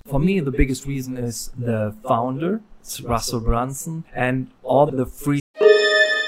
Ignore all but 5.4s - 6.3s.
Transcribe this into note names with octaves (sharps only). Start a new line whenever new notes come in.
G#4 A4 D#5 A6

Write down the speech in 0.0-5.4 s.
For me, the biggest reason is the founder, it's Russell Brunson, and all the free